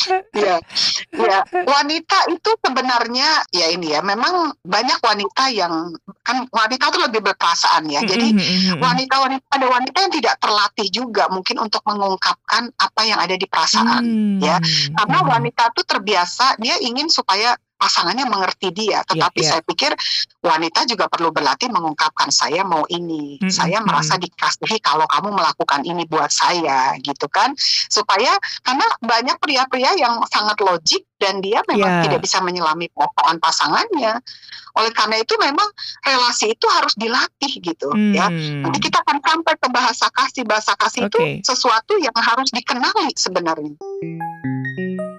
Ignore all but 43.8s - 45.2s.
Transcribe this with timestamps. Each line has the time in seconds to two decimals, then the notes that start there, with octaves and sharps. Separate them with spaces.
43.81 G4
44.02 E3
44.20 G#5
44.44 C3
44.65 A#6
44.78 F#3
44.99 D#5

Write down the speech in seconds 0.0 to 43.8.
Iya. Ya, wanita itu sebenarnya ya ini ya, memang banyak wanita yang kan wanita itu lebih berperasaan ya. Jadi wanita-wanita ada wanita yang tidak terlatih juga mungkin untuk mengungkapkan apa yang ada di perasaan. Hmm, ya. Karena mhm. wanita tuh terbiasa dia ingin supaya pasangannya mengerti dia, tetapi iya. saya pikir wanita juga perlu berlatih mengungkapkan saya mau ini, Mm-mm, saya merasa dikasihi kalau kamu melakukan ini buat saya, gitu kan? Supaya karena banyak pria-pria yang sangat logik dan dia memang Iya. tidak bisa menyelami perasaan pasangannya. Oleh karena itu memang relasi itu harus dilatih gitu, ya. Hmm, Nanti kita akan sampai ke bahasa kasih, bahasa kasih Oke. itu sesuatu yang harus dikenali sebenarnya.